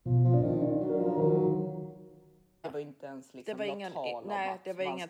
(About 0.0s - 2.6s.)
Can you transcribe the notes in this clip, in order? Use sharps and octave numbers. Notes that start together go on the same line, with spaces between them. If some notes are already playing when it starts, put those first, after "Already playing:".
B2 F3
F3
D4
D#3
D4
F#3
A#4
F3
D#3 F#3